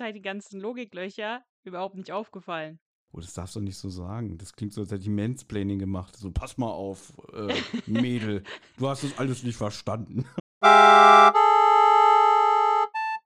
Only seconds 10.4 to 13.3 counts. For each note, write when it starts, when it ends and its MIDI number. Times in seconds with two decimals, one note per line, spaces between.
10.63 11.28 56
10.63 11.28 67
10.63 11.28 76
10.63 11.28 77
10.63 11.28 86
11.34 12.84 68
11.34 12.84 69
12.95 13.15 81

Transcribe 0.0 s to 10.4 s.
halt die ganzen Logiklöcher überhaupt nicht aufgefallen. Oh, das darfst du nicht so sagen. Das klingt so, als hätte ich Mansplaining gemacht. So, pass mal auf, äh, Mädel. Du hast das alles nicht verstanden.